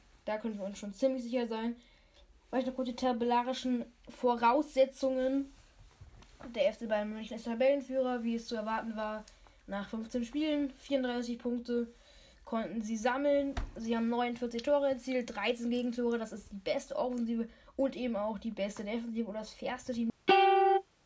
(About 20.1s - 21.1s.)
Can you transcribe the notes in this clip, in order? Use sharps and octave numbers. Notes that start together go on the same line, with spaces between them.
F#4 G4 G5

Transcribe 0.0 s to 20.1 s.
Da können wir uns schon ziemlich sicher sein. Vielleicht noch kurz die tabellarischen Voraussetzungen. Der FC Bayern München ist Tabellenführer, wie es zu erwarten war. Nach 15 Spielen, 34 Punkte konnten sie sammeln. Sie haben 49 Tore erzielt, 13 Gegentore. Das ist die beste Offensive und eben auch die beste Defensive und das fairste Team